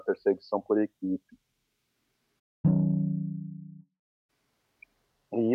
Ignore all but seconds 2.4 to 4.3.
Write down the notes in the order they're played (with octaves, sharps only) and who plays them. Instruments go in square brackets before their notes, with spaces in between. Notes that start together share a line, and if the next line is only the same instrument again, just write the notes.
[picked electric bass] D#3 F#3 C#4